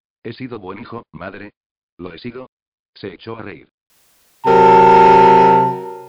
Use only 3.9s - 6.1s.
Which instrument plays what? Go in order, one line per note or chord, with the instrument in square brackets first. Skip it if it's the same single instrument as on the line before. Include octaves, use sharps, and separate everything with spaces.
[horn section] C3 F#3 A#4 A5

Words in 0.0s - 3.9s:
He sido buen hijo, madre. ¿Lo he sido? Se echó a reír.